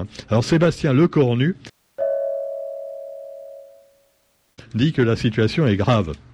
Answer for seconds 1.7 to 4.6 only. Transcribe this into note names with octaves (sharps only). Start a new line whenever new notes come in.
C#5 D#5 E5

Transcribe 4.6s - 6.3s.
dit que la situation est grave.